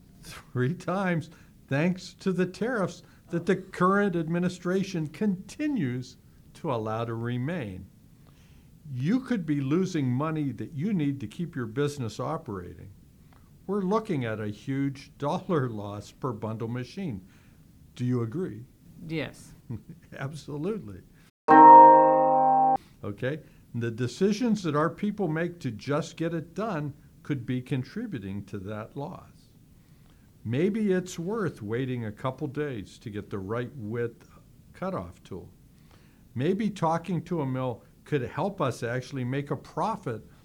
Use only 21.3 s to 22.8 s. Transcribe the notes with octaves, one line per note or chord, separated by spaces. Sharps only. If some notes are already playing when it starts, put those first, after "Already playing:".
D#3 C4